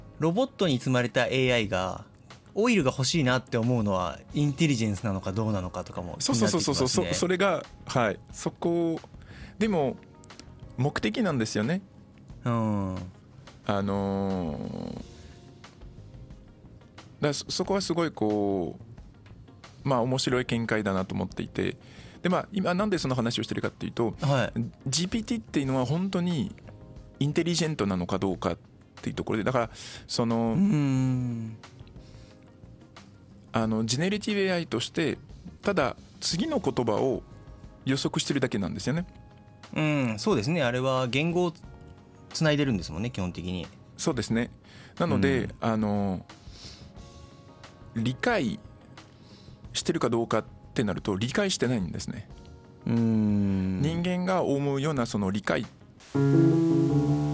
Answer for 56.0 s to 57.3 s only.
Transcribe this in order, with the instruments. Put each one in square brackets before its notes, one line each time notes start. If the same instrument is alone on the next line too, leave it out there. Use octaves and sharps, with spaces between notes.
[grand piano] C#3
E3
E3
C#3
D2
D2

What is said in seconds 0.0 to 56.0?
ロボットに積まれた AI が オイルが欲しいなって思うのはインテリジェンスなのかどうなのかとかも気そうそうそうそうそう、そそれがはい。そこでも目的なんですよね。うん。あのーだそこはすごいこうまあ面白い見解だなと思っていて。でまあ今なんでその話をしてるかっていうとはい。GPT っていうのは本当に インテリジェントなのかどうかっていうところでだからそのうん。あのジェネリティブ AI として ただ次の言葉を予測してるだけなんですよね。うんそうですね。あれは言語をつないでるんですもんね基本的に。そうですね。なので、うん。あの理解してるかどうかってなると理解してないんですね。うん。人間が思うようなその理解